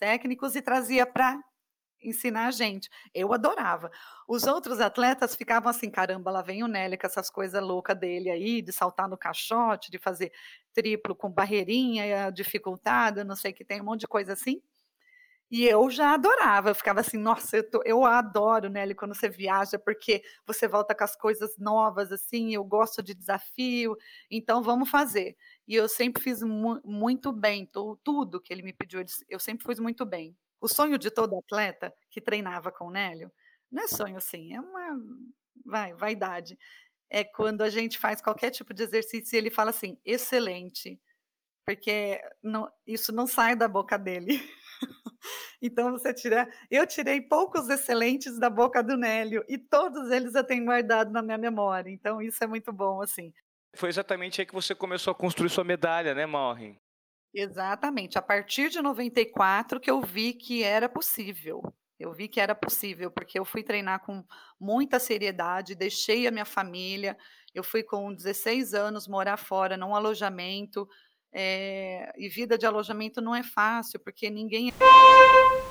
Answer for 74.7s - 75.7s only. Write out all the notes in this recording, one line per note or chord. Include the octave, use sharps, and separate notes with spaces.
C5